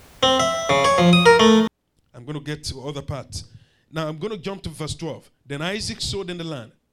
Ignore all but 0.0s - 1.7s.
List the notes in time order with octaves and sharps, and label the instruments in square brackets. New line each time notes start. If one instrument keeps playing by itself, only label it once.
[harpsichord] C4
E5
C#3
C#5
F3
D#6
A#4
A3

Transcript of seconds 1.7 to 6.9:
I'm going to get to other parts. Now I'm going to jump to verse 12. Then Isaac sowed in the land.